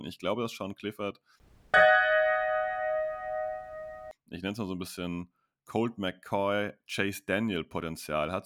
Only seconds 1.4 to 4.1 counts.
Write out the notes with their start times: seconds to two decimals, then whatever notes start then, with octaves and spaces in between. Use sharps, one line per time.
1.74 D#5 F#5 F#6 G#6 A6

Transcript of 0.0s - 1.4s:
Ich glaube, dass Sean Clifford,